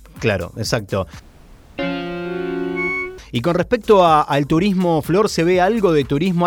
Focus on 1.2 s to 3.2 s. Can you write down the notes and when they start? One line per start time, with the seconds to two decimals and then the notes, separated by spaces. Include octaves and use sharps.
1.79 F3 C#4 F4
2.25 F#4
2.77 C#6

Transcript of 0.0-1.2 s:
Claro, exacto.